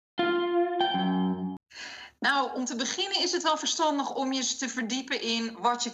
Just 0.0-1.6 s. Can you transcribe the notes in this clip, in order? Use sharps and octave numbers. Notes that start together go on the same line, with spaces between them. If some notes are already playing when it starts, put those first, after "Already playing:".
F4
G5
F#2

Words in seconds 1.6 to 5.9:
Nou, om te beginnen is het wel verstandig om je te verdiepen in wat je